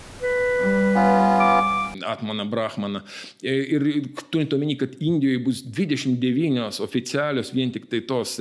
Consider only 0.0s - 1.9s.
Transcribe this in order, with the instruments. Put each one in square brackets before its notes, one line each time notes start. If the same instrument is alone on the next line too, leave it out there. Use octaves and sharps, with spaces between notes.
[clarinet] B4
[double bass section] G3
[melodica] B3 C#4 F4
[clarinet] D6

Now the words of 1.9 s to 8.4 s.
Atmaną Brahmaną. Ir turint omeny, kad Indijoje bus 29 oficialios vien tik tai tos